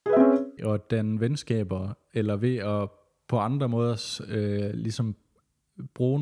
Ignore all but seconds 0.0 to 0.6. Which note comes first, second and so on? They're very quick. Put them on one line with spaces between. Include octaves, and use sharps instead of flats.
G#4 B4 E5 C4 C#4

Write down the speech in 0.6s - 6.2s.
at danne venskaber, eller ved at på andre måder øh, ligesom bruge